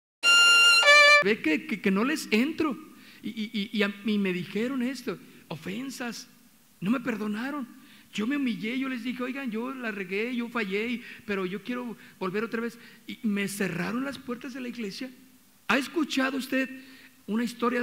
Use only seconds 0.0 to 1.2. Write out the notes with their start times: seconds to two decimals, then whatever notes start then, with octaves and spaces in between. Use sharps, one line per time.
0.24 F6
0.85 D5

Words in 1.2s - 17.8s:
ve que- que no les entro. Y, y- y- a mí me dijeron esto, ofensas, no me perdonaron. Yo me humillé, yo les dije, oigan, yo la regué, yo fallé, pero yo quiero volver otra vez. Y me cerraron las puertas de la iglesia. ¿Ha escuchado usted una historia